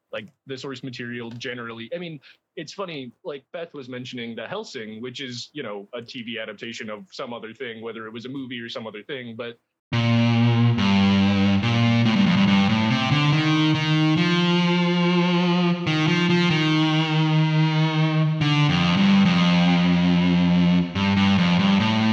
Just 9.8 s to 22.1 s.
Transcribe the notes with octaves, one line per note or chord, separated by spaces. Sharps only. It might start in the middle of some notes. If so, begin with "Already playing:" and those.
A#2
G2
A#2
A2
G2
F2
G2
G2
A2
C3
D3
D#3
D#3
F3
D#3
F3
F3
D#3
D3
F2
G2
F2
G2
G2
F2
G2
A2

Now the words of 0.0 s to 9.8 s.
Like the source material generally, I mean, it's funny, like Beth was mentioning the Helsing, which is, you know, a TV adaptation of some other thing, whether it was a movie or some other thing, but